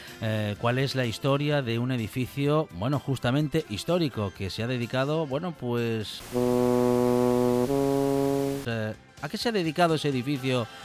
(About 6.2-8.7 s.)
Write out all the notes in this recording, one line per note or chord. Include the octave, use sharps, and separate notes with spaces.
B2
C#3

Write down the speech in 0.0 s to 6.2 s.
eh, cuál es la historia de un edificio, bueno, justamente histórico, que se ha dedicado, bueno, pues...